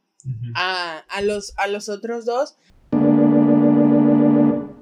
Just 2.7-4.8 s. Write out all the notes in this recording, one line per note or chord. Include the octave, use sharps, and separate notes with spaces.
D3 G#3 A#3 B3 D4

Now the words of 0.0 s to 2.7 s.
A, a los, a los otros dos,